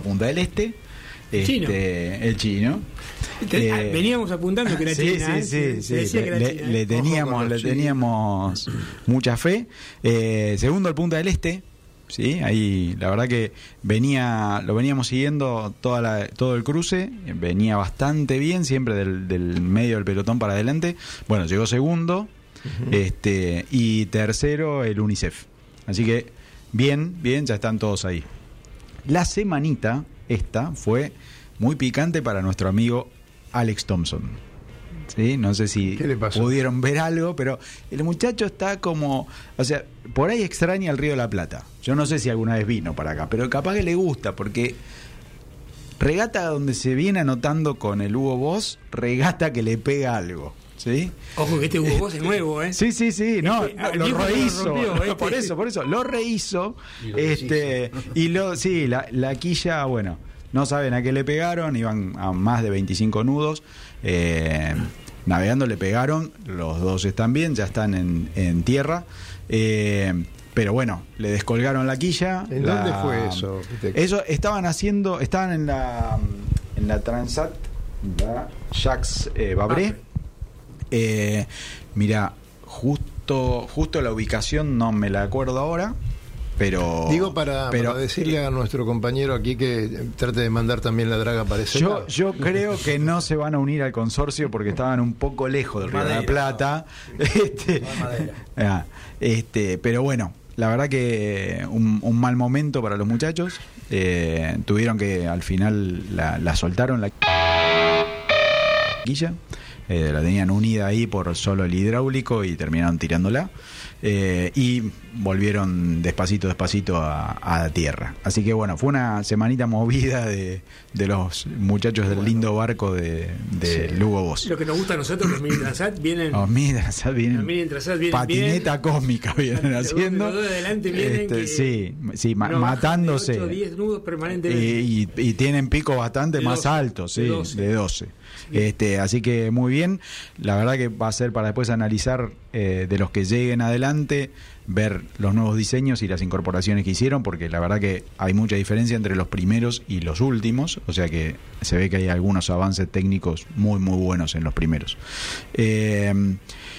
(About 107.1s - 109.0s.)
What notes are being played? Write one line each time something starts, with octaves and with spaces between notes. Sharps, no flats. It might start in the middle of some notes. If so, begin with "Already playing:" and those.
E4 G#4
D5 D#5